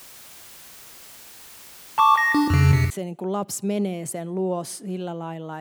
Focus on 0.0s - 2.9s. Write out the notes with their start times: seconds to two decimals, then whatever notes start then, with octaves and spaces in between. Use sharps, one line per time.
1.98 A5 C#6 D6
2.17 A#6
2.35 D4
2.50 F2 C#3
2.73 C3